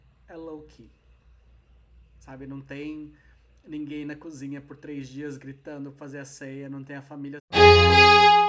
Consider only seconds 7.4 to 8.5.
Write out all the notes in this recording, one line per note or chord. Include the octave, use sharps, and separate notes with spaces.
F2 F3 G#4
G#4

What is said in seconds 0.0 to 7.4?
é low-key. Sabe, não tem ninguém na cozinha por três dias gritando pra fazer a ceia, não tem a família